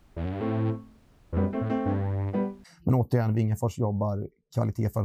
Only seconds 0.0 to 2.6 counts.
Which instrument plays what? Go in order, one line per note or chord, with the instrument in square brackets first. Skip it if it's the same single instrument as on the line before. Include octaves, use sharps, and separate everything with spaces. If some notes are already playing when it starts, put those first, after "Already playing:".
[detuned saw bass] E2
F#2
G2
[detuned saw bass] A2 [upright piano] A3 C4
[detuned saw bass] E2
[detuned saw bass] F#2 [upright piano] G3 B3
[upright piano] A3 C4
[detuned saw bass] A2
[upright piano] A3 C4
[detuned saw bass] G2
[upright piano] G3 B3